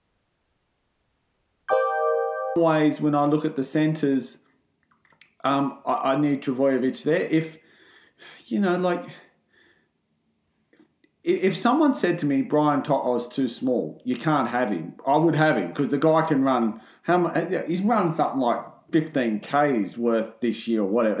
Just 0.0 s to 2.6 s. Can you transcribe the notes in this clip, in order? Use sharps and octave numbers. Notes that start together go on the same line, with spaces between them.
A#4 C5 D#5 G5 D6 G6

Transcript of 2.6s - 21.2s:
ways, when I look at the centres, um, I, I need Trbojevic there. If you know, like, if if someone said to me Brian To'o is too small, you can't have him. I would have him because the guy can run. How much? Uh, he's run something like fifteen k's worth this year or whatever.